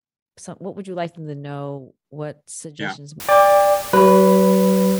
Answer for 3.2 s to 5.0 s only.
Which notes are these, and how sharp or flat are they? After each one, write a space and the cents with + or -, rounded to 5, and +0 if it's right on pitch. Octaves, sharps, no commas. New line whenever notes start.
D5 +0 G5 +35
F#3 +45 B4 +0